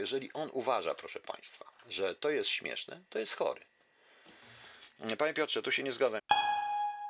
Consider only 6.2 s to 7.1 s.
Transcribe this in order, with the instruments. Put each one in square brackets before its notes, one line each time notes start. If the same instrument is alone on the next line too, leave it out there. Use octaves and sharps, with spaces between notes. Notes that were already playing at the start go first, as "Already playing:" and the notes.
[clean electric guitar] G#5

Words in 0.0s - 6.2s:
Jeżeli on uważa, proszę Państwa, że to jest śmieszne, to jest chory. Panie Piotrze, tu się nie zgadzam.